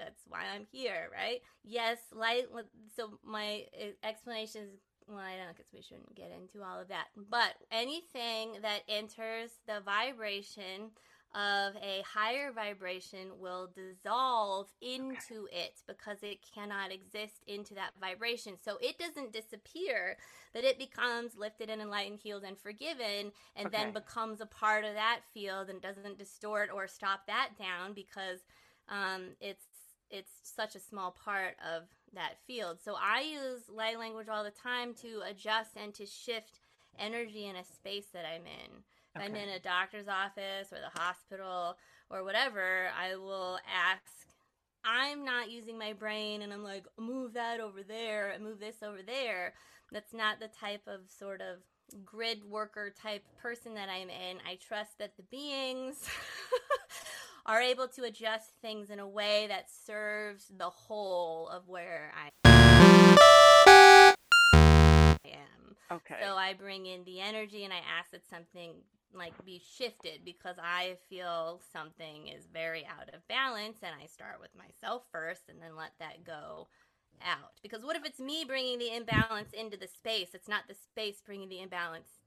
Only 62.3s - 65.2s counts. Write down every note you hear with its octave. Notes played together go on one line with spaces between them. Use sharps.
D2 A#2 G#6
F3 G3
D5 E5
G4 F#5 G#5
F6
D#2